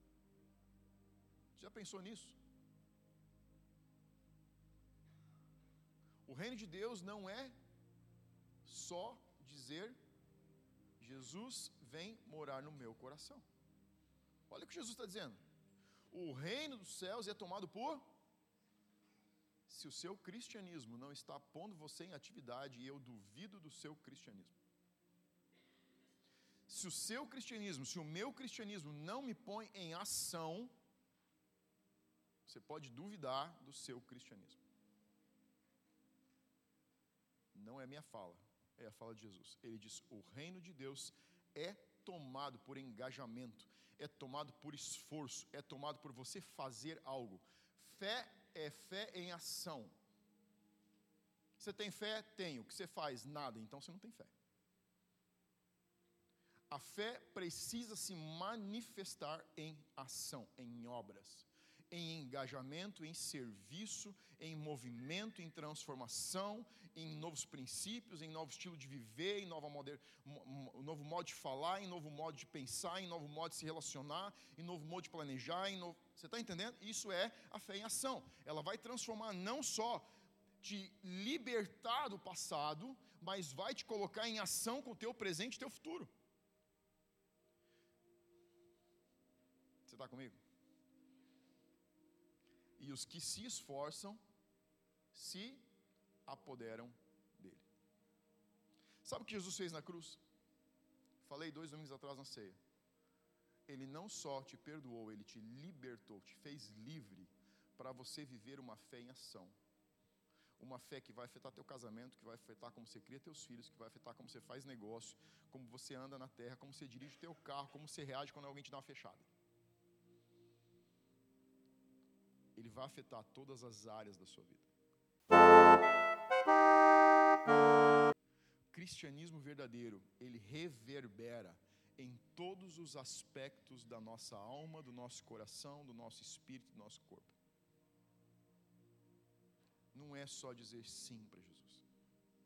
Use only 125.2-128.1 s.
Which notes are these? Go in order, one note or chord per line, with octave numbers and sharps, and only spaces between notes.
F2 F3 G#3 A4 A5
E5
C5 F#5
D#4 G4
D3 A#3 A#4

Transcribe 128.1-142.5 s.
Cristianismo verdadeiro, ele reverbera em todos os aspectos da nossa alma, do nosso coração, do nosso espírito, do nosso corpo. Não é só dizer sim para Jesus,